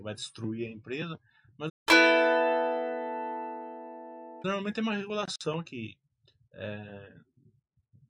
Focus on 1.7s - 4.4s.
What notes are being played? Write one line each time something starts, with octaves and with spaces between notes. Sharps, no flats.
B3 E4 A4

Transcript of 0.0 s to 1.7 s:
vai destruir a empresa, mas